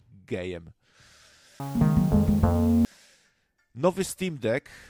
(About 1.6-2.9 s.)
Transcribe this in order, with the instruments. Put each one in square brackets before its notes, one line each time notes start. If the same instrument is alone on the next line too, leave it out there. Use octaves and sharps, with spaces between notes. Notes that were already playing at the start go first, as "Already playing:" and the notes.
Already playing: [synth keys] C#3
[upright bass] A#3
[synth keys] D#3 [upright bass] G#3
[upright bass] F#3
[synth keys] F2 [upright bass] G#3
[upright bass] G#3
[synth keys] F2 [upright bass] A#3